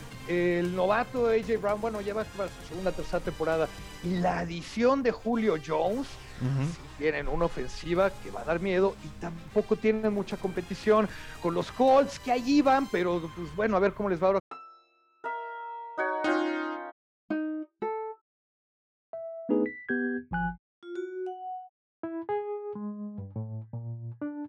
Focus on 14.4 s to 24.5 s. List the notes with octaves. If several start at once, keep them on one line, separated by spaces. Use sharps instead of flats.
E6
A#4 E5
D#4 F#4 C#5
C#4 D#4 F4 G5
D#4
A4
E5
A3 B3 D4 D#4 G#4 B4
B6
B3 G4 G6 G#6
G#1 F3 G#5 F#6
F4
F#4
F#5
E4
G#4
G#3
G2
A2
A#2
D4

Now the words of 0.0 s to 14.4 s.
el novato de AJ Brown, bueno, lleva para su segunda, tercera temporada, y la adición de Julio Jones, tienen una ofensiva que va a dar miedo y tampoco tienen mucha competición con los Colts que allí van, pero pues bueno, a ver cómo les va ahora